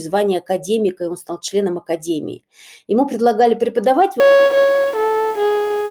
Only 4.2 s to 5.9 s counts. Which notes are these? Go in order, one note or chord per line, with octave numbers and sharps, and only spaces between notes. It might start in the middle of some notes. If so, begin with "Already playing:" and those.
Already playing: C#5
C#5
A4
G#4